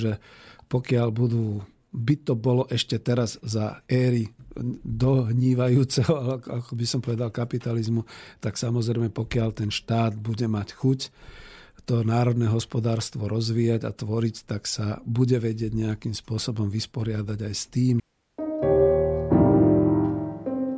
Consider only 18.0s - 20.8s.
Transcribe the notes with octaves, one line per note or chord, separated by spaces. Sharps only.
D#4
D#1 G4 C#5
C2 F2 A2 D#3 F3 G3
C4